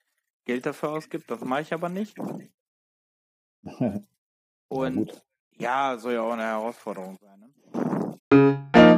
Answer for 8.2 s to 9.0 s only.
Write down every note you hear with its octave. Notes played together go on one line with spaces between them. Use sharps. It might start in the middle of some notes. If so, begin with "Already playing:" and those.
C#3
F3 A#3 D#4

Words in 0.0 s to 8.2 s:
Geld dafür ausgibt. Das mache ich aber nicht. Und ja, soll ja auch eine Herausforderung sein. Ne?